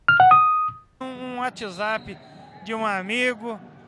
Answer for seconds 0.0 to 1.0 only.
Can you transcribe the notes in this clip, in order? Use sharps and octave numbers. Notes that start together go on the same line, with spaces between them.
F6
F#5
D#6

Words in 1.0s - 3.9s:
um WhatsApp de um amigo